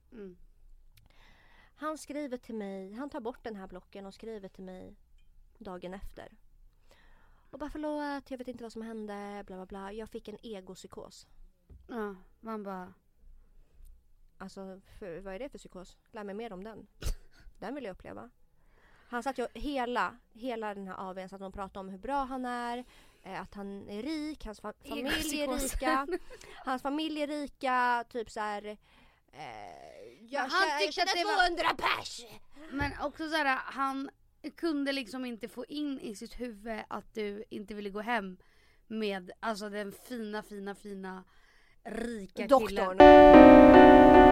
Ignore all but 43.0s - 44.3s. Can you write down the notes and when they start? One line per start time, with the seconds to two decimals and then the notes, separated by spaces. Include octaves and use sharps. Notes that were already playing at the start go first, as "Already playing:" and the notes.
Already playing: D4 F#4
43.34 C4 D#4
43.74 D4 F#4
44.14 D4 F#4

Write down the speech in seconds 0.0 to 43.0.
Mm. Han skriver till mig, han tar bort den här blocken och skriver till mig dagen efter. Och bara förlåt, jag vet inte vad som hände, bla bla bla. Jag fick en egopsykos. Ja, man bara. Alltså, för, vad är det för psykos? Lär mig mer om den. Den vill jag uppleva. Han satt ju hela, hela den här AWn satt och pratade om hur bra han är, eh, att han är rik, hans fa- familj är rika. Hans familj är rika, typ så här. Eh, jag, han tyckte att det 200 var- pers! Men också så här, han kunde liksom inte få in i sitt huvud att du inte ville gå hem med alltså den fina, fina, fina rika Doktorn, killen.